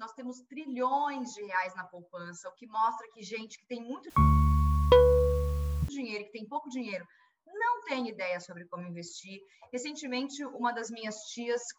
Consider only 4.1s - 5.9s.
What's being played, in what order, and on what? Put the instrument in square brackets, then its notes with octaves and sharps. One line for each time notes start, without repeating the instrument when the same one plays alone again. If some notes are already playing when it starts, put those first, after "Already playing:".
[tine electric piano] D2 C#6
[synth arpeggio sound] B4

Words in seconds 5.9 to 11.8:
dinheiro, que tem pouco dinheiro, não tem ideia sobre como investir. Recentemente, uma das minhas tias